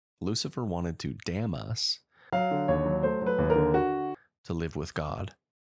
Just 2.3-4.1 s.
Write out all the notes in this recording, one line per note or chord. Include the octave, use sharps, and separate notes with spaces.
F#3 F5
D3
D#2 C#5
F#3
A3 C5
F#3 B4
D#2
A#4
D3
D3 F#4